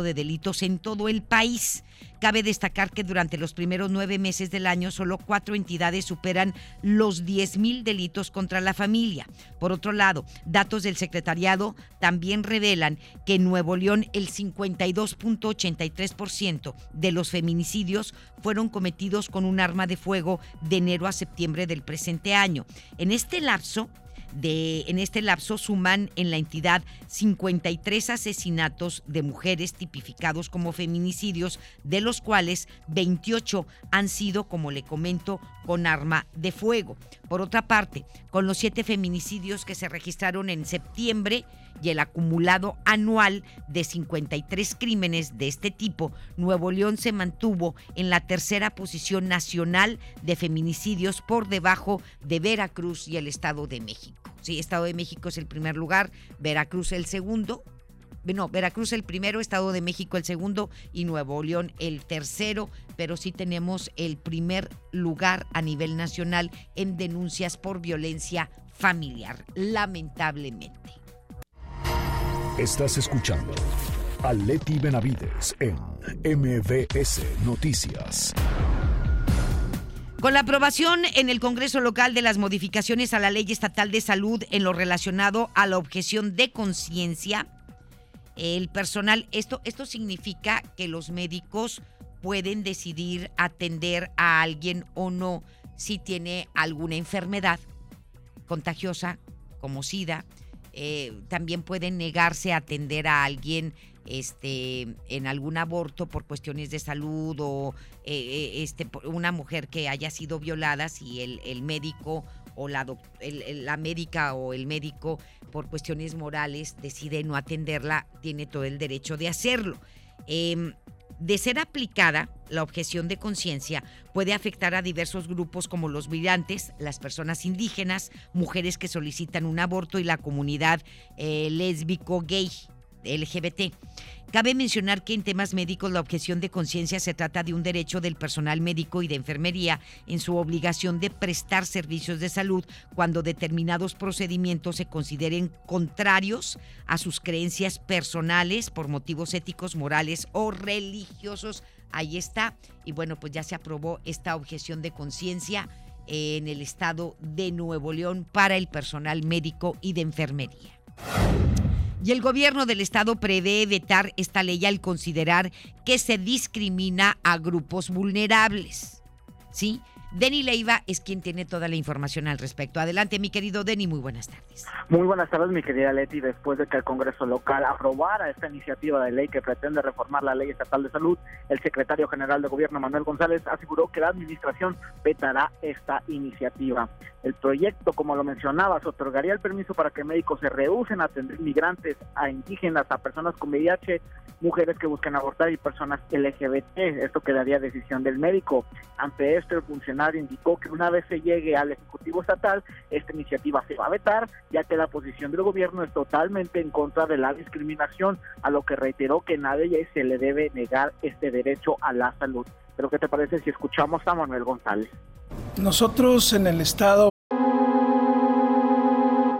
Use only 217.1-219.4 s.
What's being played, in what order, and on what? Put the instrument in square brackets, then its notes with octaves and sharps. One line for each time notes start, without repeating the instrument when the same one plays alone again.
[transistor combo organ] B3 C4 G#4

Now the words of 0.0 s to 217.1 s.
de delitos en todo el país. Cabe destacar que durante los primeros nueve meses del año solo cuatro entidades superan los 10 mil delitos contra la familia. Por otro lado, datos del secretariado también revelan que en Nuevo León el 52.83% de los feminicidios fueron cometidos con un arma de fuego de enero a septiembre del presente año. En este lapso, de, en este lapso suman en la entidad 53 asesinatos de mujeres tipificados como feminicidios, de los cuales 28 han sido, como le comento, con arma de fuego. Por otra parte, con los siete feminicidios que se registraron en septiembre y el acumulado anual de 53 crímenes de este tipo, Nuevo León se mantuvo en la tercera posición nacional de feminicidios por debajo de Veracruz y el Estado de México. Sí, Estado de México es el primer lugar, Veracruz el segundo, no, Veracruz el primero, Estado de México el segundo y Nuevo León el tercero, pero sí tenemos el primer lugar a nivel nacional en denuncias por violencia familiar, lamentablemente. Estás escuchando a Leti Benavides en MBS Noticias. Con la aprobación en el Congreso local de las modificaciones a la Ley Estatal de Salud en lo relacionado a la objeción de conciencia, el personal, esto, esto significa que los médicos pueden decidir atender a alguien o no si tiene alguna enfermedad contagiosa como SIDA. Eh, también pueden negarse a atender a alguien este, en algún aborto por cuestiones de salud o eh, eh, este, una mujer que haya sido violada, si el, médico o la, la médica o el médico por cuestiones morales decide no atenderla, tiene todo el derecho de hacerlo. Em, de ser aplicada, la objeción de conciencia puede afectar a diversos grupos como los migrantes, las personas indígenas, mujeres que solicitan un aborto y la comunidad eh, lésbico-gay. LGBT. Cabe mencionar que en temas médicos la objeción de conciencia se trata de un derecho del personal médico y de enfermería en su obligación de prestar servicios de salud cuando determinados procedimientos se consideren contrarios a sus creencias personales por motivos éticos, morales o religiosos. Ahí está. Y bueno, pues ya se aprobó esta objeción de conciencia en el estado de Nuevo León para el personal médico y de enfermería. Y el gobierno del estado prevé vetar esta ley al considerar que se discrimina a grupos vulnerables. ¿Sí? Denny Leiva es quien tiene toda la información al respecto. Adelante, mi querido Denny, muy buenas tardes. Muy buenas tardes, mi querida Leti. Después de que el Congreso local aprobara esta iniciativa de ley que pretende reformar la Ley Estatal de Salud, el secretario general de Gobierno, Manuel González, aseguró que la administración vetará esta iniciativa. El proyecto, como lo mencionabas, otorgaría el permiso para que médicos se rehúsen a atender migrantes, a indígenas, a personas con VIH, mujeres que buscan abortar y personas LGBT. Esto quedaría decisión del médico. Ante esto, el funcionario indicó que una vez se llegue al Ejecutivo Estatal, esta iniciativa se va a vetar, ya que la posición del gobierno es totalmente en contra de la discriminación, a lo que reiteró que nadie se le debe negar este derecho a la salud. Pero ¿qué te parece si escuchamos a Manuel González? Nosotros en el Estado